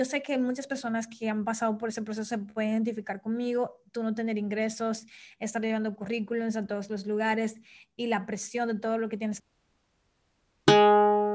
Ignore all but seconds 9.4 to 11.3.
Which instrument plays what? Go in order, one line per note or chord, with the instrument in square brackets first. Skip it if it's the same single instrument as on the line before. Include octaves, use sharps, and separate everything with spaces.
[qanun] G#3